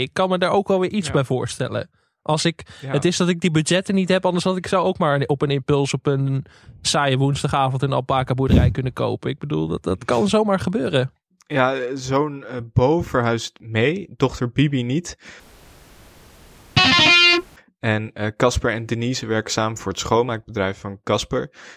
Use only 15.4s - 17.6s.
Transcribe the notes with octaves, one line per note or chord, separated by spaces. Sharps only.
F#4
C4
F4
D#4
F4